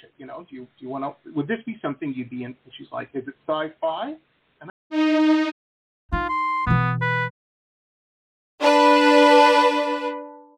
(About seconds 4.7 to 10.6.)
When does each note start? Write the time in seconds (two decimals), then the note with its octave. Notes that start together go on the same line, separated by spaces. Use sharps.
4.90 D#4
6.12 D#4 F4
6.29 C6
6.67 B2 E3 B3
7.01 B4
8.61 D4 B4